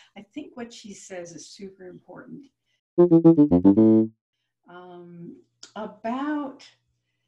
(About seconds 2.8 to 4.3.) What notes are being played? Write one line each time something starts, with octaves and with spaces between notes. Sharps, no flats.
F3
E3
E3
D3
F2
G2
A2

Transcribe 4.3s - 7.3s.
um, about